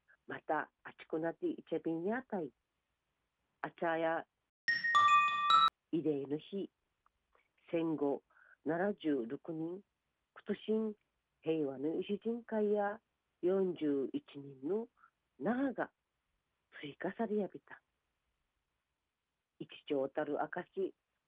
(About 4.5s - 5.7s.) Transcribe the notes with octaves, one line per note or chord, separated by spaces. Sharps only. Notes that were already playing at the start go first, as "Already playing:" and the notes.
A#6
D6
D#7
D6
E6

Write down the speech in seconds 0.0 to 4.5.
またあちこなていちゃびんにあたい。あちゃや